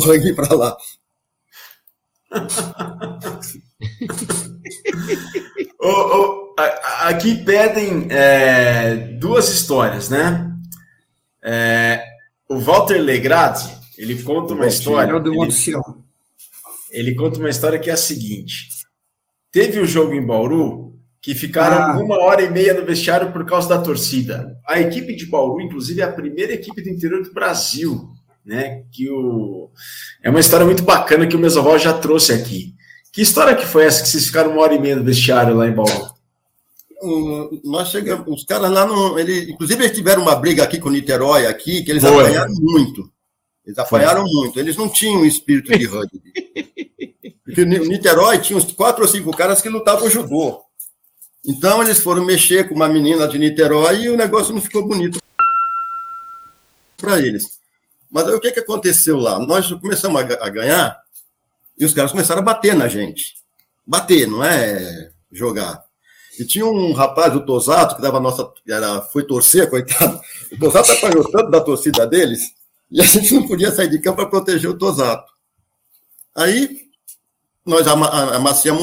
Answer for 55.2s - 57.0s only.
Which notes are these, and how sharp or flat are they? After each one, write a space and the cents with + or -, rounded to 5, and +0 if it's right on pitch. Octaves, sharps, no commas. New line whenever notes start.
E6 +45